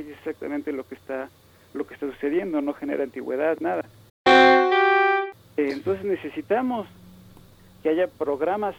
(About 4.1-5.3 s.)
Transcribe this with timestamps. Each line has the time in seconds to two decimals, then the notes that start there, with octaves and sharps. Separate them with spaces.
4.26 C4 F#4
4.72 G4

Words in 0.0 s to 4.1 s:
y es exactamente lo que está, lo que está sucediendo, no genera antigüedad, nada.